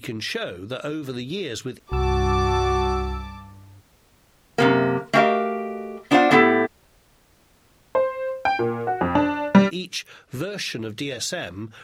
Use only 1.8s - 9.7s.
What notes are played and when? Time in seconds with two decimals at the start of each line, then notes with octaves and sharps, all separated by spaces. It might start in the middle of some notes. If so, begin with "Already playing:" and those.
1.92 C2 G2 F#4 A5 D6 E6
4.58 F#2 C3 A#3
5.13 A3 F#4 G4 A#4 D#5 F5
6.11 B3 D4 F4 C5 F5 F#5
6.31 A2 B3 E4 G4 A4
7.95 C5
8.45 G5
8.59 A#2
8.87 F#4
9.01 F2
9.15 D4
9.55 G3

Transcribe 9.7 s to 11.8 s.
each version of DSM,